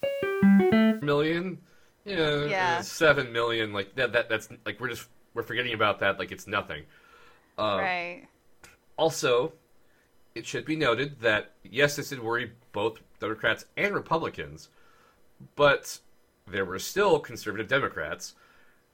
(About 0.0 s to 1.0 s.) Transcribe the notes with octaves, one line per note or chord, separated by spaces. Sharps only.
C#5
G4
G3
F#4
A3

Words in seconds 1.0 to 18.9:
million? Yeah, Yeah. 7 million like that that that's like we're just we're forgetting about that like it's nothing. right. Also, it should be noted that yes, this did worry both Democrats and Republicans, but there were still conservative Democrats.